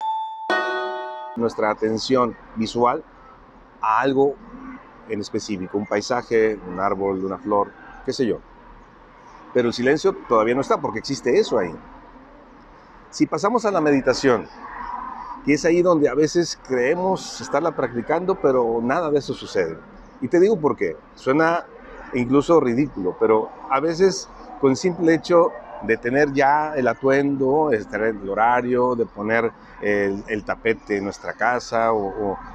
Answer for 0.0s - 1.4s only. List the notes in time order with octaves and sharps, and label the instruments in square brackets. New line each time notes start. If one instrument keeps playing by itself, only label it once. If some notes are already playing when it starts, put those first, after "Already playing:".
[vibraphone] A5
[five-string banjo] F#4 D#5